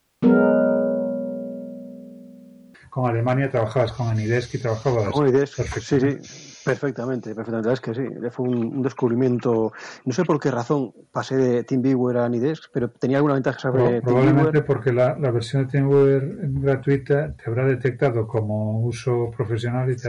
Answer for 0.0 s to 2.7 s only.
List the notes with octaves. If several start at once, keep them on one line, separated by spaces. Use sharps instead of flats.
F#3 G#3 B3 A#4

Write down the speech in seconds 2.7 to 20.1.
con Alemania, trabajabas con Anidesk y trabajabas. Con sí. Perfectamente, perfectamente. Es que sí, fue un, descubrimiento. No sé por qué razón pasé de TeamViewer a Nidesk, pero tenía alguna ventaja sobre Probablemente porque la, versión de TeamViewer gratuita te habrá detectado como uso profesional y te